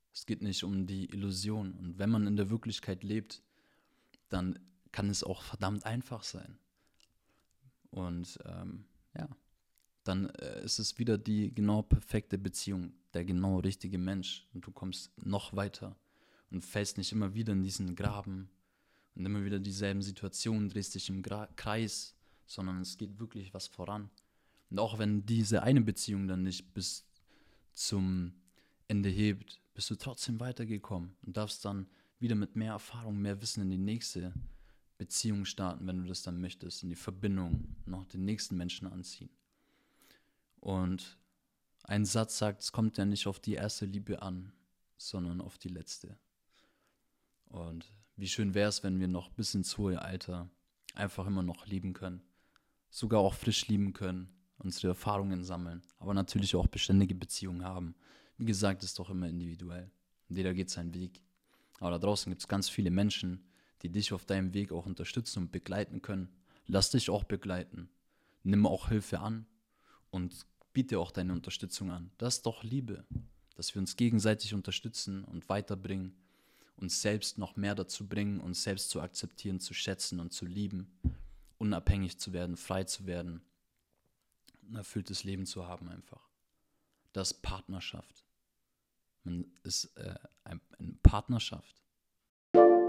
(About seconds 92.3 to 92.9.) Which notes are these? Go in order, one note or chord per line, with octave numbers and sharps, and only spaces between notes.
F4 A4 D5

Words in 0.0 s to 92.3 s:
Es geht nicht um die Illusion. Und wenn man in der Wirklichkeit lebt, dann kann es auch verdammt einfach sein. Und ähm, ja, dann äh, ist es wieder die genau perfekte Beziehung, der genau richtige Mensch. Und du kommst noch weiter und fällst nicht immer wieder in diesen Graben und immer wieder dieselben Situationen, drehst dich im Gra Kreis, sondern es geht wirklich was voran. Und auch wenn diese eine Beziehung dann nicht bis zum Ende hebt, bist du trotzdem weitergekommen und darfst dann wieder mit mehr Erfahrung, mehr Wissen in die nächste Beziehung starten, wenn du das dann möchtest, in die Verbindung, noch den nächsten Menschen anziehen. Und ein Satz sagt, es kommt ja nicht auf die erste Liebe an, sondern auf die letzte. Und wie schön wäre es, wenn wir noch bis ins hohe Alter einfach immer noch lieben können. Sogar auch frisch lieben können, unsere Erfahrungen sammeln, aber natürlich auch beständige Beziehungen haben. Wie gesagt, ist doch immer individuell. Jeder geht seinen Weg. Aber da draußen gibt es ganz viele Menschen, die dich auf deinem Weg auch unterstützen und begleiten können. Lass dich auch begleiten. Nimm auch Hilfe an und biete auch deine Unterstützung an. Das ist doch Liebe, dass wir uns gegenseitig unterstützen und weiterbringen, uns selbst noch mehr dazu bringen, uns selbst zu akzeptieren, zu schätzen und zu lieben, unabhängig zu werden, frei zu werden, ein erfülltes Leben zu haben einfach. Das ist Partnerschaft. Man ist äh, eine Partnerschaft.